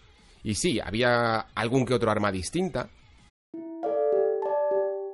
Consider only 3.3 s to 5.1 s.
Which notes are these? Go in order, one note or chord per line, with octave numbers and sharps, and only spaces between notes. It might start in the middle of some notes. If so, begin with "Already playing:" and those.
E4
A4 D5 F5
G4
D5 A5
G4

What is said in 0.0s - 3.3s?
Y sí, había algún que otro arma distinta,